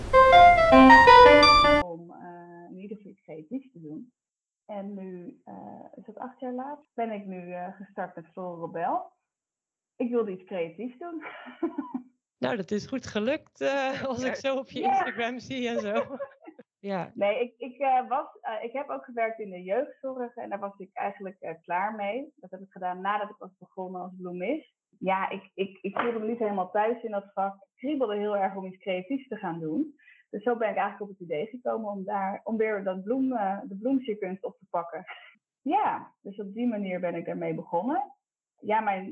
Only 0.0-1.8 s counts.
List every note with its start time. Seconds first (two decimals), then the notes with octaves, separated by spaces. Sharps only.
0.13 C5
0.32 F5
0.57 E5
0.72 C4
0.89 A#5
1.07 B4
1.25 D4
1.43 D6
1.64 D4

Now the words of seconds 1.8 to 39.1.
om uh, in ieder geval iets creatiefs te doen. En nu, uh, is het acht jaar later, ben ik nu uh, gestart met Floral Rebel. Ik wilde iets creatiefs doen. nou, dat is goed gelukt uh, als ik zo op je Instagram zie en zo. ja. Nee, ik, ik, was, ik heb ook gewerkt in de jeugdzorg en daar was ik eigenlijk klaar mee. Dat heb ik gedaan nadat ik was begonnen als bloemist. Ja, ik, ik, ik voelde me niet helemaal thuis in dat vak. Ik kriebelde heel erg om iets creatiefs te gaan doen. Dus zo ben ik eigenlijk op het idee gekomen om, daar, om weer dat bloem, de bloemsierkunst op te pakken. Ja, dus op die manier ben ik ermee begonnen. Ja, mijn,